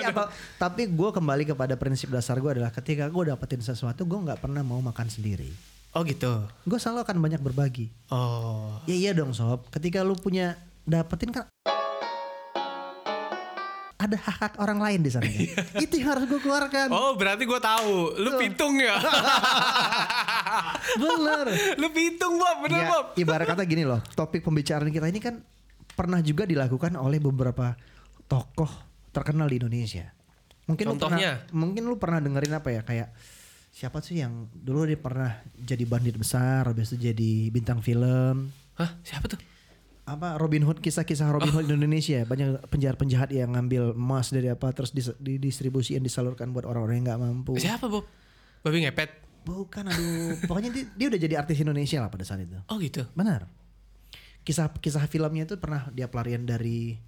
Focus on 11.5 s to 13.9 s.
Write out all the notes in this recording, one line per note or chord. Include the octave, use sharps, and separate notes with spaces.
G#4 C#5 D5 E5
A#4 C#5
F#3 C#4
G#3 D4 A4
F#4
G4